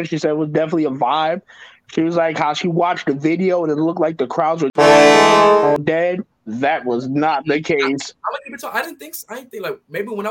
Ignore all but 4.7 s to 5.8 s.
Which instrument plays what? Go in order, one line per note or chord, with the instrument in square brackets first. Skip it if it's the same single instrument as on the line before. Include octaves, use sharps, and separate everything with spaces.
[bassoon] D3 [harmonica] E3 A3
[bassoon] G#3
G#3
D3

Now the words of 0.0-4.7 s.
She said it was definitely a vibe. She was like, how she watched the video and it looked like the crowds were